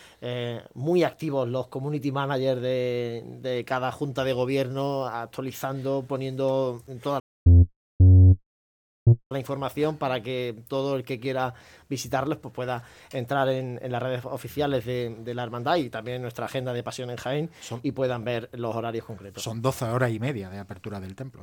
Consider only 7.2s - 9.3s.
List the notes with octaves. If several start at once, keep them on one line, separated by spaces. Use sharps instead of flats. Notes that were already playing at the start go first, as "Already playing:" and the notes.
F2
F#2
A#2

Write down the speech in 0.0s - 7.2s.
eh, muy activos los community managers de, de cada junta de gobierno, actualizando, poniendo toda